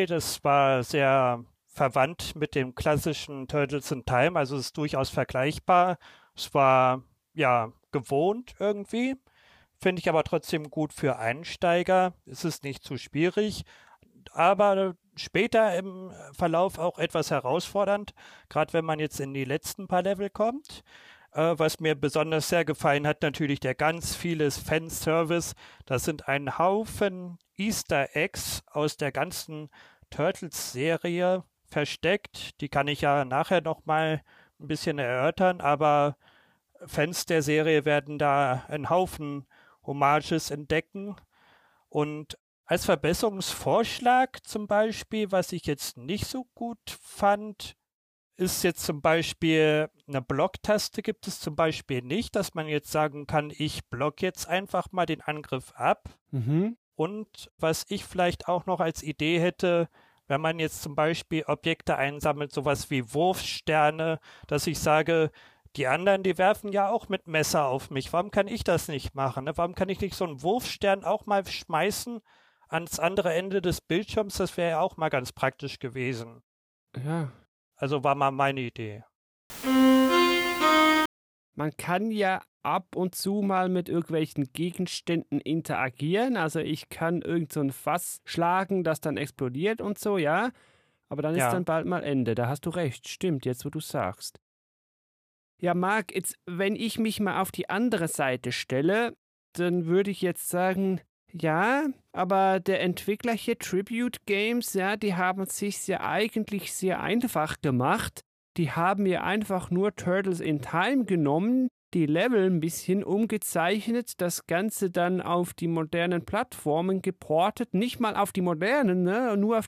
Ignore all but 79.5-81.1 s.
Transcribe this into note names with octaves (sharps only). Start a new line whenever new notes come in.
C4
F4
D#4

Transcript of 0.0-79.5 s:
Das war sehr verwandt mit dem klassischen Turtles in Time, also es ist durchaus vergleichbar. Es war ja gewohnt irgendwie. Finde ich aber trotzdem gut für Einsteiger. Es ist nicht zu schwierig, aber später im Verlauf auch etwas herausfordernd, gerade wenn man jetzt in die letzten paar Level kommt. Äh, was mir besonders sehr gefallen hat, natürlich der ganz vieles Fanservice. Das sind ein Haufen Easter Eggs aus der ganzen Turtles-Serie versteckt. Die kann ich ja nachher noch mal ein bisschen erörtern, aber Fans der Serie werden da einen Haufen Hommages entdecken. Und als Verbesserungsvorschlag zum Beispiel, was ich jetzt nicht so gut fand, ist jetzt zum Beispiel eine Blocktaste gibt es zum Beispiel nicht, dass man jetzt sagen kann, ich block jetzt einfach mal den Angriff ab. Mhm. Und was ich vielleicht auch noch als Idee hätte, wenn man jetzt zum Beispiel Objekte einsammelt, sowas wie Wurfsterne, dass ich sage, die anderen, die werfen ja auch mit Messer auf mich. Warum kann ich das nicht machen? Ne? Warum kann ich nicht so einen Wurfstern auch mal schmeißen ans andere Ende des Bildschirms, das wäre ja auch mal ganz praktisch gewesen. Ja. Also war mal meine Idee.